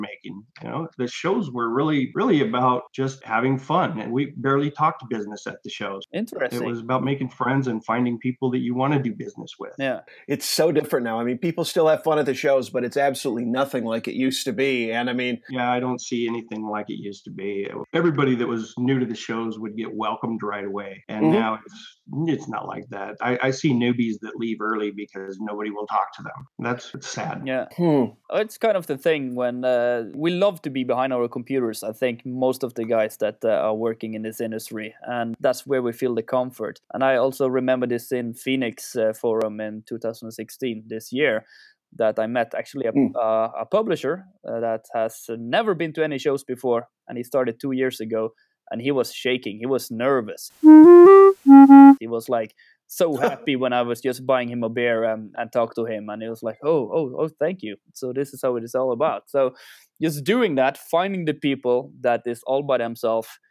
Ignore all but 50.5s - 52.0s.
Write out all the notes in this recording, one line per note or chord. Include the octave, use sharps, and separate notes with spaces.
D#4
F4
G4
C#4
C#4